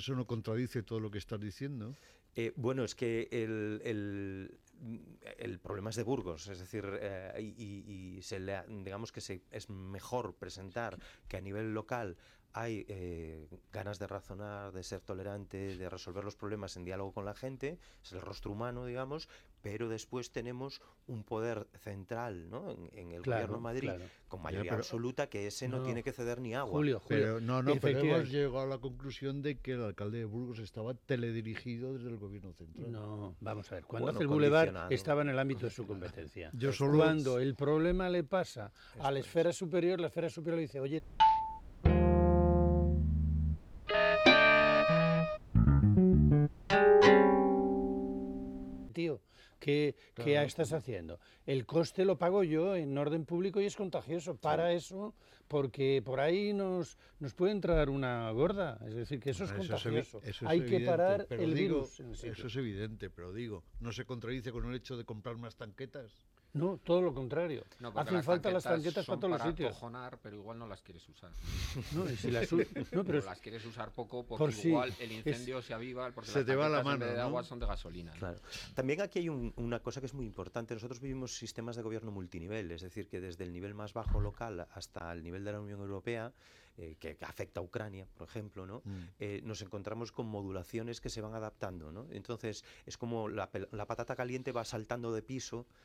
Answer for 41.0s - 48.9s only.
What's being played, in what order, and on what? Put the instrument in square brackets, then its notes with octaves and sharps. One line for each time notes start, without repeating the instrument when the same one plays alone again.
[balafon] A5
[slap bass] D#2 G#3 [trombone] F3
[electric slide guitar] G#4 E5 [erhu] D#5
[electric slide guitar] A3 D4 [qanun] D5 G5
[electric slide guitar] E3
[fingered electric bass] A1
C#2
G#2
F#3
D2
D3
[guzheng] G3 G#3
G3 C4 C#4 B4 C#5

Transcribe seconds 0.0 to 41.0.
¿Eso no contradice todo lo que estás diciendo? Eh, bueno, es que el, el, el, problema es de Burgos, es decir, eh, y, se le, digamos que se, es mejor presentar que a nivel local hay eh, ganas de razonar, de ser tolerante, de resolver los problemas en diálogo con la gente, es el rostro humano, digamos, pero después tenemos un poder central ¿no? en, el gobierno de Madrid con mayoría absoluta que ese no, tiene que ceder ni agua. Julio, Pero no, no, pero hemos llegado a la conclusión de que el alcalde de Burgos estaba teledirigido desde el gobierno central. No, vamos a ver, cuando hace el Boulevard estaba en el ámbito de su competencia. Yo solo... Cuando el problema le pasa a la esfera superior, la esfera superior le dice, oye